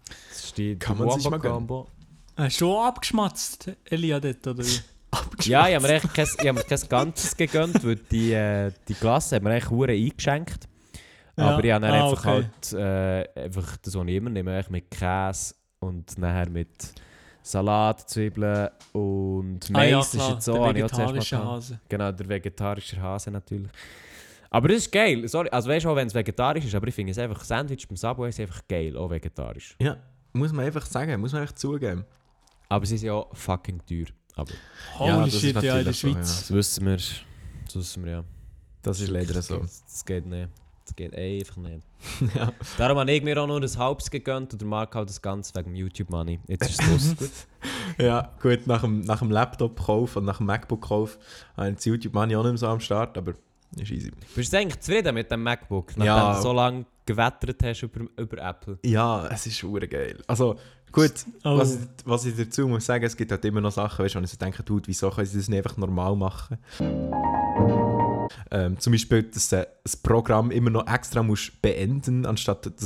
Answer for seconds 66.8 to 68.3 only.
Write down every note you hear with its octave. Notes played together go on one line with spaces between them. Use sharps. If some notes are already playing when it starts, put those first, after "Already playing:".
Already playing: D#2 D#3 G3 C4 D5
G#5
A#5
G#5
A#1 G#2 G3 A#3 A#5
A#5
A#5